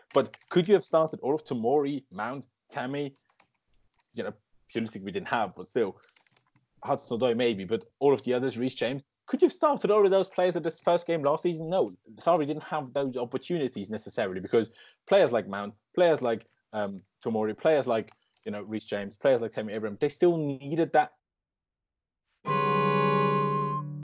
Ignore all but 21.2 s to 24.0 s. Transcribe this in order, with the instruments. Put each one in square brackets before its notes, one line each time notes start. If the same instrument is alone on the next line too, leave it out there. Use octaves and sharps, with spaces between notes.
[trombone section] C2 G3 G#4 [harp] D3 F#3 [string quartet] B4 C#5 [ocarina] C6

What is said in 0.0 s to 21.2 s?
But could you have started all of Tomori, Mount, Tammy, you know, Pulisic we didn't have, but still, Hudson Odoi maybe, but all of the others, Reece James, could you have started all of those players at this first game last season? No, Sarri, didn't have those opportunities necessarily because players like Mount, players like um, Tomori, players like you know Reece James, players like Tammy Abraham, they still needed that.